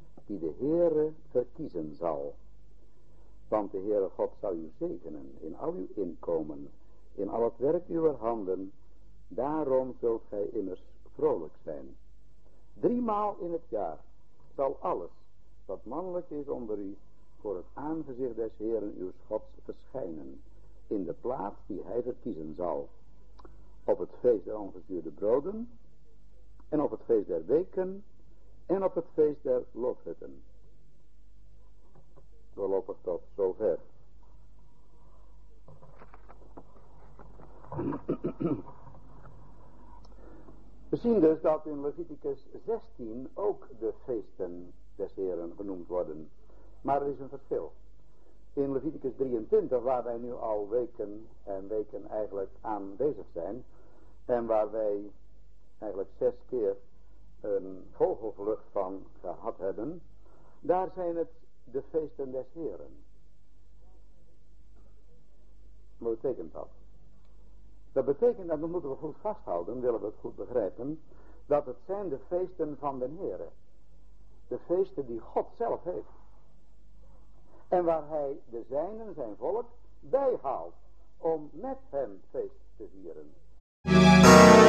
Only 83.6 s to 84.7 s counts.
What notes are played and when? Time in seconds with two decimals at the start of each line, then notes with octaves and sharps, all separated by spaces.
83.84 D#2 F#3 E5 G#5 D6
84.24 B2 D#3 A3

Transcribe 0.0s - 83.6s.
die de Heere verkiezen zal. Want de Heere God zal u zegenen in al uw inkomen, in al het werk uw handen, daarom zult gij immers vrolijk zijn. Driemaal in het jaar zal alles wat mannelijk is onder u voor het aangezicht des Heeren uw Gods verschijnen, in de plaats die hij verkiezen zal. Op het feest der ongezuurde broden, en op het feest der weken, en op het feest der loofhutten. Voorlopig tot zover. We zien dus dat in Leviticus 16 ook de feesten des Heren genoemd worden. Maar er is een verschil. In Leviticus 23, waar wij nu al weken en weken eigenlijk aanwezig zijn. En waar wij eigenlijk zes keer een vogelvlucht van gehad hebben. Daar zijn het de feesten des Heren. Wat betekent dat? Dat betekent, en dat moeten we goed vasthouden, willen we het goed begrijpen, dat het zijn de feesten van de Heren. De feesten die God zelf heeft. En waar hij de zijnen, zijn volk, bijhaalt om met hem feest te vieren.